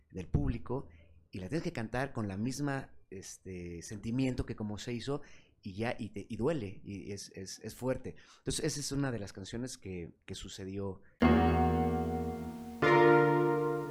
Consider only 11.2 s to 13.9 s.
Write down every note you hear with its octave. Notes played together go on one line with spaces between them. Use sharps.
E2 A#3 F#4
D3 F4 A#4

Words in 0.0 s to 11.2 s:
del público y la tienes que cantar con la misma este, sentimiento que como se hizo y ya y, te- y duele y es, es, es fuerte. Entonces esa es una de las canciones que, que sucedió